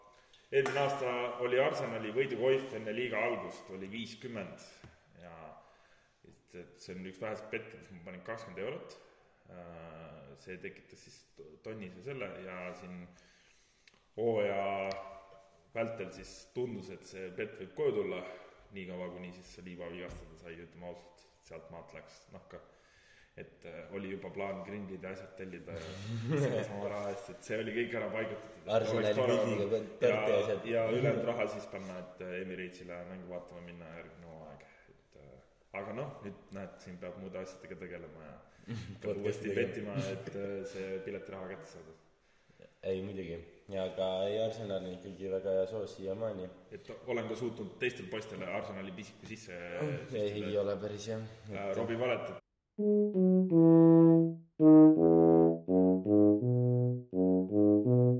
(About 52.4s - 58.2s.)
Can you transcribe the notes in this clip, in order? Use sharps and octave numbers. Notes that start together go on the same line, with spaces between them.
G#3
F#3
E3
D#3
E2
F#2
G#2
B2
F#2
G#2
B2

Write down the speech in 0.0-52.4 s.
eelmine aasta oli Arsenali võidukoif enne liiga algust oli viiskümmend ja et, et see on üks väheseid pette, kus ma panin kakskümmend eurot, äh, see tekitas siis tonnise selle ja siin hooaja vältel siis tundus, et see pett võib koju tulla, niikaua, kuni siis Saliba vigastada sai, ütleme ausalt, sealt maalt läks, noh ka et äh, oli juba plaan grindid ja asjad tellida ja sellesama raha eest, et see oli kõik ära paigutatud. Ja asjad. ja ülejäänud raha siis panna, et äh, Emiratesile mängu vaatama minna järgmine hooaeg, et äh, aga noh, nüüd näed, siin peab muude asjadega tegelema ja peab uuesti pettima, et see piletiraha kätte saada. ei muidugi ja ka ei, Arsenal on ikkagi väga hea soos siiamaani. et olen ka suutnud teistele poistele Arsenali pisiku sisse oh, ei, ei ole päris jah et.... Äh, Robbie valetab,